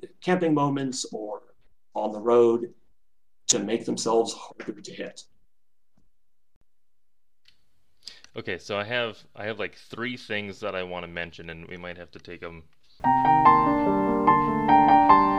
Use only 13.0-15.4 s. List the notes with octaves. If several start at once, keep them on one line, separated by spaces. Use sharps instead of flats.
C3 G5 A#5
D#3 G5 A#5
A#3 A5 C6
D4
G3
A#3
D3 A5 C6
A3
D4 G5 A#5
D4 G5 A#5
G3 A5 C6